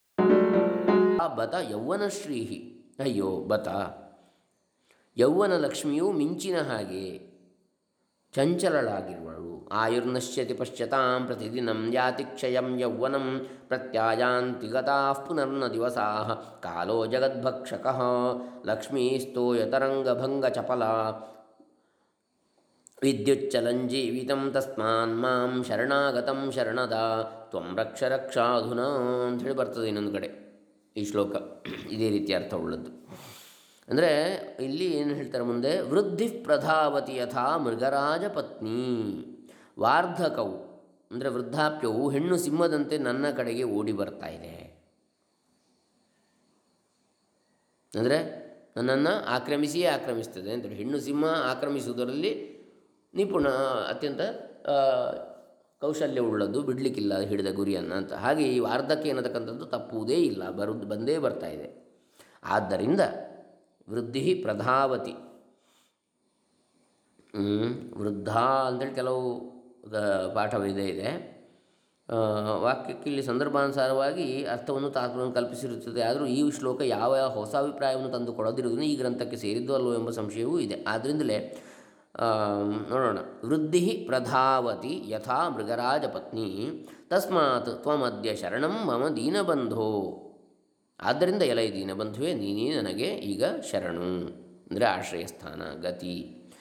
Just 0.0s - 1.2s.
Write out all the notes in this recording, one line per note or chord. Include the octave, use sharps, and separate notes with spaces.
F#3 G#3
G3 A3
F3 G3
F#3 G#3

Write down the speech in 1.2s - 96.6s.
ಬತ ಯೌವನಶ್ರೀಹಿ ಅಯ್ಯೋ, ಬತ. ಯೌವನ ಲಕ್ಷ್ಮಿಯು ಮಿಂಚಿನ ಹಾಗೆ ಚಂಚಲಳಾಗಿರುವಳು. ಆಯುರ್ನಶ್ಯತಿ ಪಶ್ಯತಾಂ ಪ್ರತಿದಿನಂ ಯಾತಿ ಕ್ಷಯಂ ಯೌವನಂ ಪ್ರತ್ಯಾಯಾಂತಿ ಗತಾ ಪುನರ್ನ ದಿವಸಾ ಕಾಲೋ ಜಗದ್ಭಕ್ಷಕ ಲಕ್ಷ್ಮೀಸ್ತೋಯತರಂಗಭಂಗ ಚಪಲ ವಿದ್ಯುಚ್ಚಲಂಜೀವಿತಂ ತಸ್ಮಾನ್ ಮಾಂ ಶರಣಾಗತಂ ಶರಣದ ತ್ವಂ ರಕ್ಷ ರಕ್ಷಾಧುನಾ ಅಂಥೇಳಿ ಬರ್ತದೆ ಇನ್ನೊಂದು ಕಡೆ ಈ ಶ್ಲೋಕ. ಇದೇ ರೀತಿ ಅರ್ಥವುಳ್ಳದ್ದು. ಅಂದರೆ ಇಲ್ಲಿ ಏನು ಹೇಳ್ತಾರೆ ಮುಂದೆ? ವೃದ್ಧಿ ಪ್ರಧಾವತಿ ಯಥಾ ಮೃಗರಾಜ ಪತ್ನಿ ವಾರ್ಧಕವು, ಅಂದರೆ ವೃದ್ಧಾಪ್ಯವು ಹೆಣ್ಣು ಸಿಂಹದಂತೆ ನನ್ನ ಕಡೆಗೆ ಓಡಿ ಬರ್ತಾ ಇದೆ. ಅಂದರೆ ನನ್ನನ್ನು ಆಕ್ರಮಿಸಿಯೇ ಆಕ್ರಮಿಸ್ತದೆ. ಅಂತೇಳಿ ಹೆಣ್ಣು ಸಿಂಹ ಆಕ್ರಮಿಸುವುದರಲ್ಲಿ ನಿಪುಣ ಅತ್ಯಂತ ಕೌಶಲ್ಯ ಕೌಶಲ್ಯವುಳ್ಳದ್ದು, ಬಿಡಲಿಕ್ಕಿಲ್ಲ ಹಿಡಿದ ಗುರಿಯನ್ನು ಅಂತ. ಹಾಗೆ ಈ ವಾರ್ಧಕ್ಯ ಏನತಕ್ಕಂಥದ್ದು ತಪ್ಪುವುದೇ ಇಲ್ಲ ಬರು ಬಂದೇ ಬರ್ತಾ ಇದೆ. ಆದ್ದರಿಂದ ವೃದ್ಧಿ ಪ್ರಧಾವತಿ. ವೃದ್ಧ ಅಂತೇಳಿ ಕೆಲವು ಪಾಠ ಪಾಠವಿದೆ ಇದೆ. ವಾಕ್ಯಕ್ಕೆ ಇಲ್ಲಿ ಸಂದರ್ಭಾನುಸಾರವಾಗಿ ಅರ್ಥವನ್ನು ತಾತ್ಪರ್ಯವನ್ನು ಕಲ್ಪಿಸಿರುತ್ತದೆ. ಆದರೂ ಈ ಶ್ಲೋಕ ಯಾವ ಯಾವ ಹೊಸ ಅಭಿಪ್ರಾಯವನ್ನು ತಂದು ಕೊಡದಿರುವುದನ್ನು ಈ ಗ್ರಂಥಕ್ಕೆ ಸೇರಿದ್ದು ಅಲ್ಲವೋ ಎಂಬ ಸಂಶಯವೂ ಇದೆ. ಆದ್ದರಿಂದಲೇ ನೋಡೋಣ. ವೃದ್ಧಿ ಪ್ರಧಾವತಿ ಯಥಾ ಮೃಗರಾಜ ಪತ್ನಿ ತಸ್ಮಾತ್ ತ್ವಮದ್ಯ ಶರಣಂ ಮಮ ದೀನಬಂಧೋ. ಆದ್ದರಿಂದ ಎಲೈ ದೀನಬಂಧುವೆ, ನೀನೇ ನನಗೆ ಈಗ ಶರಣು. ಅಂದರೆ ಆಶ್ರಯಸ್ಥಾನ, ಗತಿ.